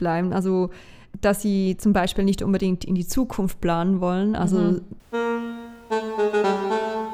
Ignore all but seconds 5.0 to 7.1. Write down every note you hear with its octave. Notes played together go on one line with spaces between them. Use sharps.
A#3
A3
G#3
G#3
G3
A3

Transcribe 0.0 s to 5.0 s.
bleiben. Also dass sie zum Beispiel nicht unbedingt in die Zukunft planen wollen, also mhm.